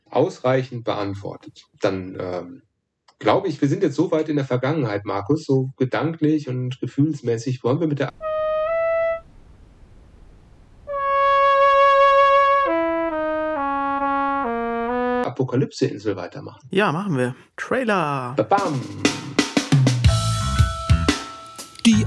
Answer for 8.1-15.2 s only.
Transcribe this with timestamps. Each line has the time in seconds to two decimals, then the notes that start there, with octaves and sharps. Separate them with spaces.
8.22 D#5
8.67 E5
10.90 C#5
12.67 E4
13.11 D#4
13.56 C#4
14.00 C#4
14.44 A#3
14.89 B3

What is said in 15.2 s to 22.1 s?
Apokalypse-Insel weitermachen? Ja, machen wir. Trailer. Ba Bam. Die